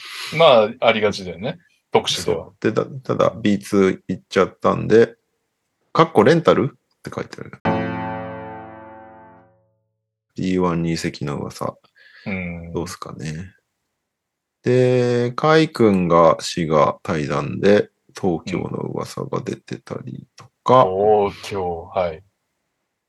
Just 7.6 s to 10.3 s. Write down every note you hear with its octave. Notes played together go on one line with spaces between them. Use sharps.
F2 A2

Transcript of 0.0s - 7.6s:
まあ、ありがちだよね。特殊では。で、たただ B2 行っちゃったんで、カッコレンタルって書いてある。